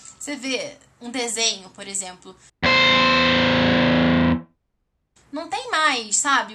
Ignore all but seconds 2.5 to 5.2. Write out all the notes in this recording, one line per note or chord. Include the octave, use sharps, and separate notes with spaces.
E2 C5